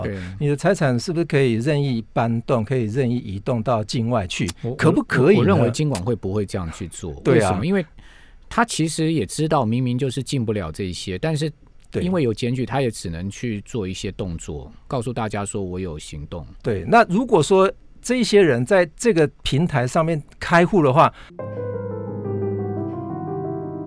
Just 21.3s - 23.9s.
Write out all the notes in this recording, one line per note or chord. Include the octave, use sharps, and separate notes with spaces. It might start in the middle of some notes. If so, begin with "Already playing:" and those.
Already playing: F3
G#2 C5
G#2 B4
G3 A#4
E3 A4
G#2 G#4
G#2 G4
G3 G4
E3 F#4
C2 E4
C2 F4
D#3 F#4
C3 G4
C2 E4
D#4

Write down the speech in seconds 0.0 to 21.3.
对，你的财产是不是可以任意搬动，可以任意移动到境外去？可不可以？我认为金管会不会这样去做。为什么？因为他其实也知道，明明就是进不了这些，但是因为有检举，他也只能去做一些动作，告诉大家说我有行动。对，那如果说。这些人在这个平台上面开户的话，